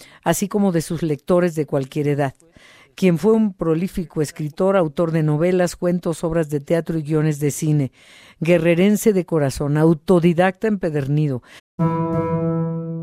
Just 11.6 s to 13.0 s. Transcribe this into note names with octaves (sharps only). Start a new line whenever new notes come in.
E3
E3